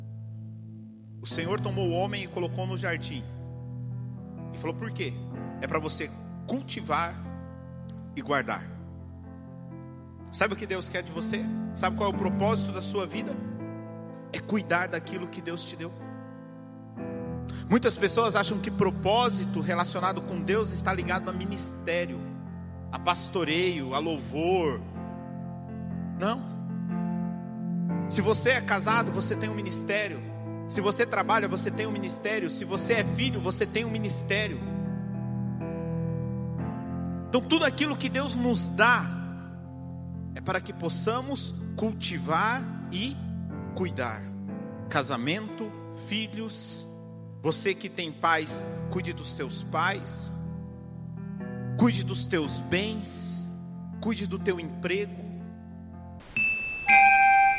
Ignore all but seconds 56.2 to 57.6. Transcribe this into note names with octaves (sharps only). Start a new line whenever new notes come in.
E7
G5 C7 D7 D#7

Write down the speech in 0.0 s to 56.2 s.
O Senhor tomou o homem e colocou no jardim. E falou: por quê? É para você cultivar e guardar. Sabe o que Deus quer de você? Sabe qual é o propósito da sua vida? é cuidar daquilo que Deus te deu. Muitas pessoas acham que propósito relacionado com Deus está ligado a ministério, a pastoreio, a louvor. Não. Se você é casado, você tem um ministério. Se você trabalha, você tem um ministério. Se você é filho, você tem um ministério. Então, tudo aquilo que Deus nos dá é para que possamos cultivar e cuidar. Casamento, filhos, você que tem pais, cuide dos seus pais, cuide dos teus bens, cuide do teu emprego.